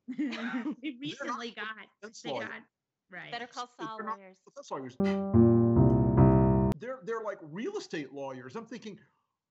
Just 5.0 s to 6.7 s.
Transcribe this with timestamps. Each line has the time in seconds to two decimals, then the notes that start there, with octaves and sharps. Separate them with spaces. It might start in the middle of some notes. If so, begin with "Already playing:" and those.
Already playing: G3
5.34 A#2
5.76 C2
6.17 C2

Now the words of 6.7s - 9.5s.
They're they're like real estate lawyers. I'm thinking,